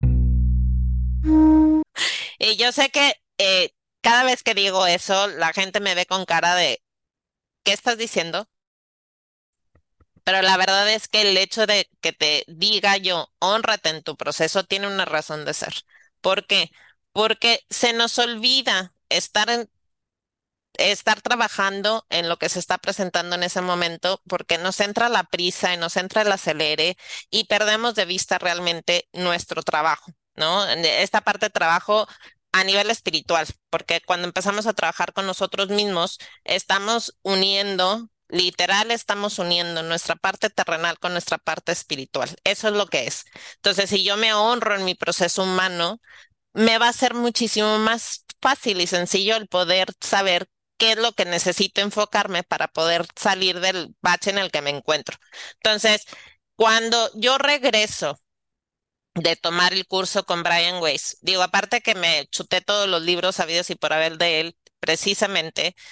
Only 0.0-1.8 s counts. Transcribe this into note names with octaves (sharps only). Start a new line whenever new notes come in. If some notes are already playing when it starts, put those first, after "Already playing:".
B1
D#4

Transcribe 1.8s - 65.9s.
y yo sé que eh, cada vez que digo eso, la gente me ve con cara de, ¿qué estás diciendo? Pero la verdad es que el hecho de que te diga yo, honrate en tu proceso, tiene una razón de ser. ¿Por qué? Porque se nos olvida estar en, estar trabajando en lo que se está presentando en ese momento porque nos entra la prisa y nos entra el acelere y perdemos de vista realmente nuestro trabajo, ¿no? Esta parte de trabajo a nivel espiritual, porque cuando empezamos a trabajar con nosotros mismos, estamos uniendo, literal, estamos uniendo nuestra parte terrenal con nuestra parte espiritual. Eso es lo que es. Entonces, si yo me honro en mi proceso humano, me va a ser muchísimo más fácil y sencillo el poder saber qué es lo que necesito enfocarme para poder salir del bache en el que me encuentro. Entonces, cuando yo regreso de tomar el curso con Brian Weiss, digo, aparte que me chuté todos los libros sabidos y por haber de él, precisamente